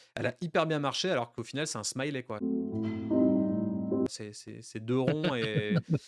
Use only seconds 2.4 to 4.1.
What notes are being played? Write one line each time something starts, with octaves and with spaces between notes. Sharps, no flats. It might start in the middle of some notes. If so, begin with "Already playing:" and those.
Already playing: F#3 A3 C4
A2
G3 C4 D#4
A2
G3 C4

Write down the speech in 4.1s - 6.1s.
C'est deux ronds. Et...